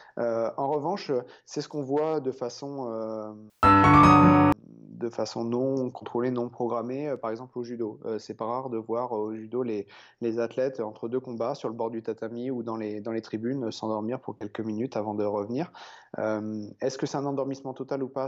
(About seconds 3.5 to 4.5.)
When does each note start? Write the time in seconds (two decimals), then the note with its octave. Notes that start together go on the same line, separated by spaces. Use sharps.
3.63 G2 E6
3.83 D3 C#6
3.94 D6
4.03 F#3 D#6
4.23 F#3